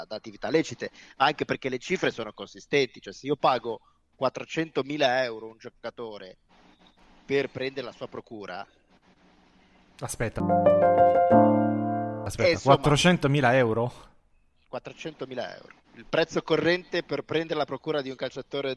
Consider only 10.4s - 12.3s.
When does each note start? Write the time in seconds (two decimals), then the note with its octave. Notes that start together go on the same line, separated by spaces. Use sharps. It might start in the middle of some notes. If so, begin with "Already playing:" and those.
Already playing: G2 F3 D4
10.49 C5 F5
10.66 D5
10.82 C5 F5
10.98 C5 F5
11.15 C5 F5
11.30 A2 A3 D4 C5 F5